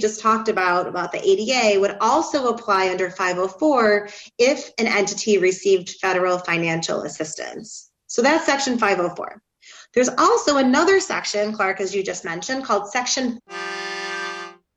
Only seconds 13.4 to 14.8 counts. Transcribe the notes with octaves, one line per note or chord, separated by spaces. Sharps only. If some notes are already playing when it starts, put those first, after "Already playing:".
F3 G3 G4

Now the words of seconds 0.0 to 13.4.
just talked about about the ADA would also apply under 504 if an entity received federal financial assistance. So that's Section 504. There's also another section, Clark, as you just mentioned, called Section